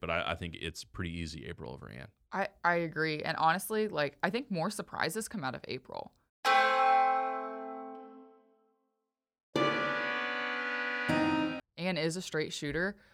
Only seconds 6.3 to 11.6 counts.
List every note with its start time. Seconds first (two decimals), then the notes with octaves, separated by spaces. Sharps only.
6.45 A3 C4 G#5
9.56 B3 C#4 D4 D5
11.09 C4 D#4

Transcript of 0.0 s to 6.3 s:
But I, I think it's pretty easy April over Ann. I, I agree. And honestly, like I think more surprises come out of April.